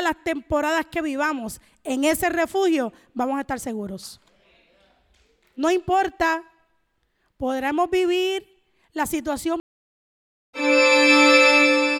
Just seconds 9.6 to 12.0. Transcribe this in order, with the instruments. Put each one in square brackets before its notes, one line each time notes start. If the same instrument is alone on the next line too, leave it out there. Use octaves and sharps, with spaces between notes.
[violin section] D4 C5 E6 A6 D7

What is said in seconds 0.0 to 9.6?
las temporadas que vivamos, en ese refugio vamos a estar seguros. No importa, podremos vivir la situación